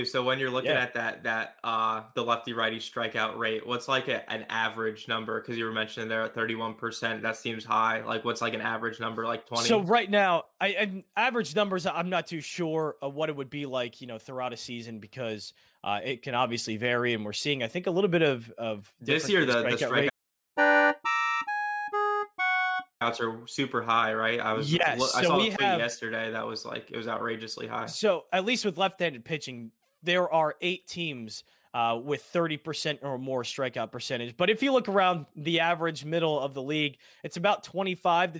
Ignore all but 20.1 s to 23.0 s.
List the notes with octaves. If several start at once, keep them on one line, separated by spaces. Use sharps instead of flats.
D4 B4 D5 G5 A#5
A#5 D6 E6
G#5
G#4
F#5 C#6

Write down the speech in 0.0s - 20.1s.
So, when you're looking Yeah. at that, that uh, the lefty righty strikeout rate, what's like a, an average number? Because you were mentioning there at 31. percent That seems high. Like, what's like an average number? Like 20. So right now, I and average numbers. I'm not too sure of what it would be like, you know, throughout a season because uh, it can obviously vary, and we're seeing, I think, a little bit of of this year, the, the strikeout rate.